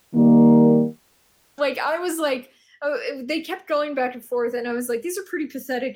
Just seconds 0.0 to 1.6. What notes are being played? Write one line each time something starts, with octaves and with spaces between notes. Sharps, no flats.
D#3 G3 A#3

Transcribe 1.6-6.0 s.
Like I was like oh, they kept going back and forth, and I was like, these are pretty pathetic